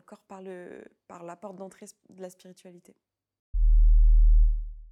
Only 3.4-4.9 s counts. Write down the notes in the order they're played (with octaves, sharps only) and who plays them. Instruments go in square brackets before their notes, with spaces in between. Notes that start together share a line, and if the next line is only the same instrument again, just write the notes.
[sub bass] D#1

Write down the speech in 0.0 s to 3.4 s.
corps par, le, par la porte d'entrée de la spiritualité.